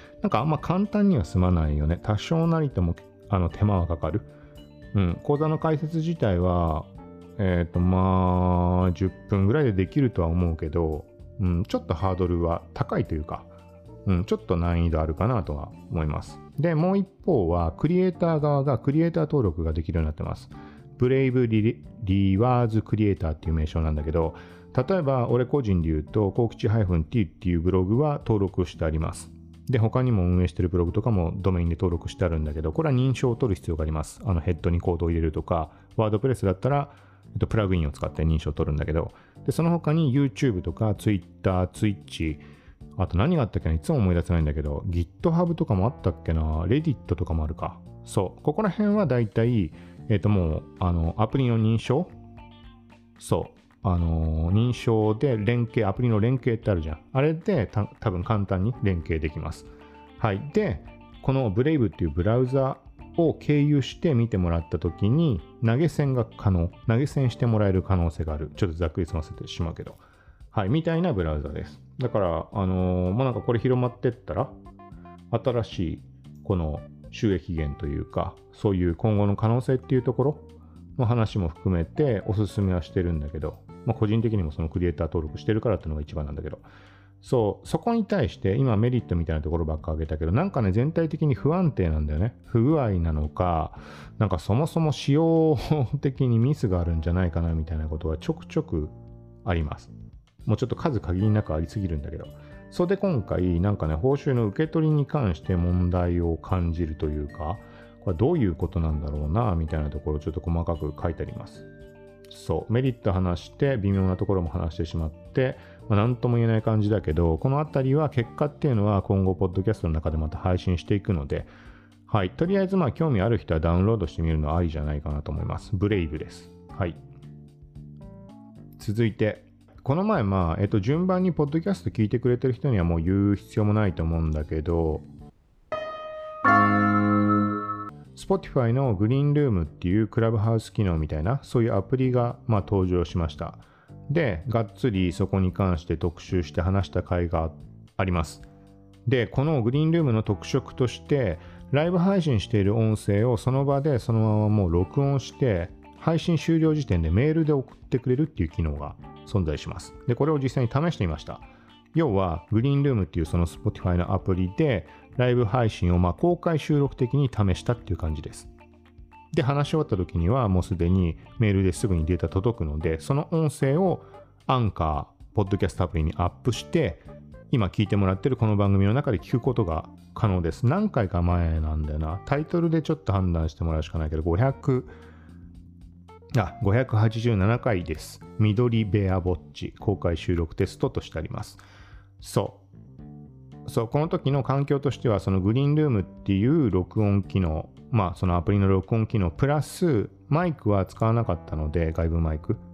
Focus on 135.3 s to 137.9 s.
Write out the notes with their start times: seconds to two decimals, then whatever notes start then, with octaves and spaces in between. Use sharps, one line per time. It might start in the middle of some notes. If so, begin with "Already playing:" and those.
135.72 D#5
136.45 G#2 C4 C5 F5 C#6 E6 F6 A6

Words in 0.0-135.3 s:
なんかあんま簡単には済まないよね。多少なりともあの手間はかかる。うん。口座の開設自体は、えっ、ー、と、まあ、10分ぐらいでできるとは思うけど、うん、ちょっとハードルは高いというか、うん、ちょっと難易度あるかなとは思います。で、もう一方は、クリエイター側がクリエイター登録ができるようになってます。ブレイブリリワーズクリエイターっていう名称なんだけど、例えば俺個人で言うと、幸吉 -t っていうブログは登録してあります。で、他にも運営してるブログとかもドメインで登録してあるんだけど、これは認証を取る必要があります。あのヘッドにコードを入れるとか、ワードプレスだったら、えっと、プラグインを使って認証を取るんだけど、で、その他に YouTube とか Twitter、Twitch、あと何があったっけないつも思い出せないんだけど、GitHub とかもあったっけな ?Reddit とかもあるか。そう。ここら辺はだいたいえっ、ー、ともう、あの、アプリの認証？そう。あの認証で連携、アプリの連携ってあるじゃん。あれでた多分簡単に連携できます。はい。で、この Brave っていうブラウザ を経由して見てもらったときに投げ銭が可能。投げ銭してもらえる可能性がある。ちょっとざっくり済ませてしまうけど。はい。みたいなブラウザです。だから、あのー、まあ、なんかこれ広まってったら、新しいこの収益源というか、そういう今後の可能性っていうところの話も含めておすすめはしてるんだけど、まあ、個人的にもそのクリエイター登録してるからっていうのが一番なんだけど、そう、そこに対して今メリットみたいなところばっか挙げたけど、なんかね、全体的に不安定なんだよね。不具合なのか、なんかそもそも仕様的にミスがあるんじゃないかなみたいなことはちょくちょくあります。もうちょっと数限りなくありすぎるんだけど。それで今回、なんかね、報酬の受け取りに関して問題を感じるというか、これどういうことなんだろうな、みたいなところをちょっと細かく書いてあります。そう、メリット話して、微妙なところも話してしまって、まあ、なんとも言えない感じだけど、このあたりは結果っていうのは今後、ポッドキャストの中でまた配信していくので、はい。とりあえず、まあ、興味ある人はダウンロードしてみるのはありじゃないかなと思います。ブレイブです。はい。続いて、この前、まあ、えっと、順番にポッドキャスト聞いてくれてる人にはもう言う必要もないと思うんだけど、